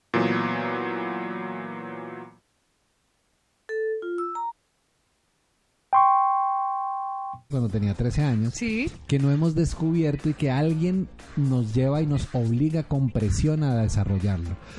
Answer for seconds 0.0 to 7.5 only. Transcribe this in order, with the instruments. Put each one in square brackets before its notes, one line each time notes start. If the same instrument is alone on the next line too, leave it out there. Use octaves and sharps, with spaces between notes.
[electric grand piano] A#2 E3 F#3 B3
[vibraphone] A4
F4
E6
A#5
[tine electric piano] G5 C6 C#6